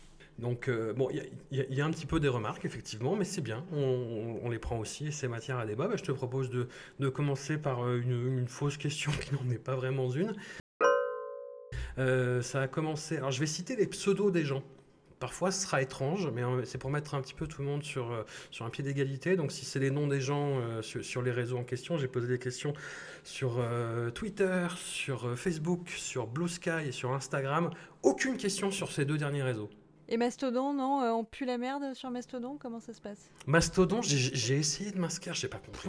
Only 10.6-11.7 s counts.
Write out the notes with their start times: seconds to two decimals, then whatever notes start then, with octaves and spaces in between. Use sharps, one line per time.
10.81 A4 B4 C#5 C6